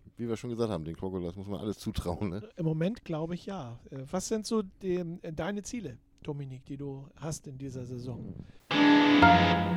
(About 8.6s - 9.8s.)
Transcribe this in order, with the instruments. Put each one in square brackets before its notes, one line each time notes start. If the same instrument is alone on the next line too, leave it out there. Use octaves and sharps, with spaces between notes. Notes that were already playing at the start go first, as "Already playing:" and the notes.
[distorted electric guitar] E3 G#3 [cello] D4
[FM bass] F#2 [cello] F3 [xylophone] F5 A#5 F6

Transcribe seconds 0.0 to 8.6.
wie wir schon gesagt haben, den Krokodil, muss man alles zutrauen. Ne? Im Moment glaube ich ja. Äh, was sind so die, äh, deine Ziele, Dominik, die du hast in dieser Saison?